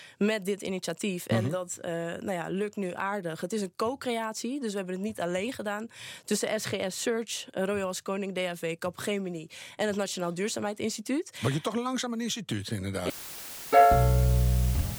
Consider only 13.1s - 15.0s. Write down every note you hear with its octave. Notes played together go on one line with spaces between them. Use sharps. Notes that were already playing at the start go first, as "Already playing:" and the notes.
A4 C#5 F5
B1
E2 G#2